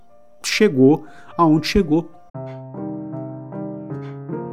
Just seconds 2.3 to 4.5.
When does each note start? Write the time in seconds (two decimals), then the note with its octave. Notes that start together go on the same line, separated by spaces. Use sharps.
2.34 C3
2.74 D#3 G3
3.12 C3
3.52 D#3 G3
3.90 C#3
4.29 F3 A#3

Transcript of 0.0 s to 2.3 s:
chegou aonde chegou